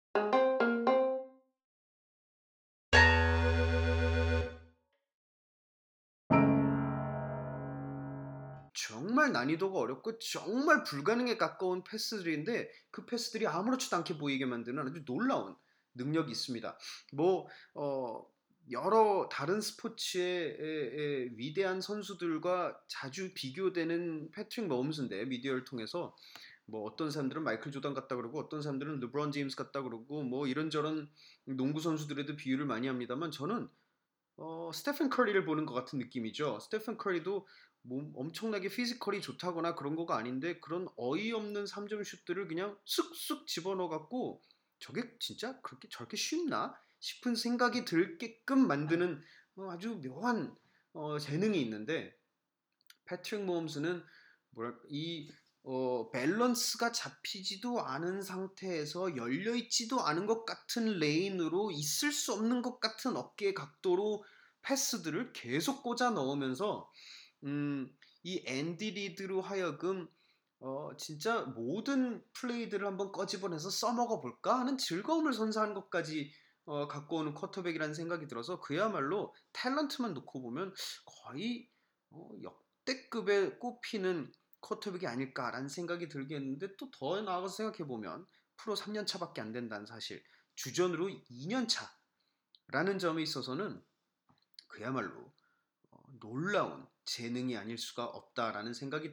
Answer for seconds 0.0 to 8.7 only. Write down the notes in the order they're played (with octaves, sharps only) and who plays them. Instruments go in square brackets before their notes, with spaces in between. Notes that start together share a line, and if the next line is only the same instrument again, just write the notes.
[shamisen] G#3
C4
A#3
C4
[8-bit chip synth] E2 B4 [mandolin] C#5 A5 A#5
[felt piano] F#1 C#2 A3 A#5 E6 D7